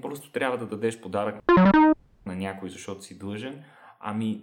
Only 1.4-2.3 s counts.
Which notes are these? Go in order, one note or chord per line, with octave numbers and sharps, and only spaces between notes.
F4
F#3
G3
D#4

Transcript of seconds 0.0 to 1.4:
просто трябва да дадеш подарък